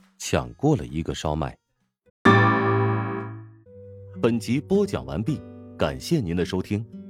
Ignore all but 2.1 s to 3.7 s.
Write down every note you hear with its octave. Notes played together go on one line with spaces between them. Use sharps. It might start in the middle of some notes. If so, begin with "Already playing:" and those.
A1 G3 D6 A6